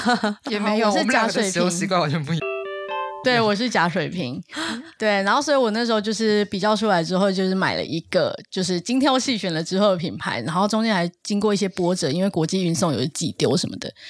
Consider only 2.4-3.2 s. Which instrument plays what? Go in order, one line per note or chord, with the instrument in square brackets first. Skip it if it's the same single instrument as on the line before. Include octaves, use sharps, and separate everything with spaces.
[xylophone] G4 [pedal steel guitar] E5
[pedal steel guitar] D5
[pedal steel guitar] C5 [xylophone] D5 A5 C6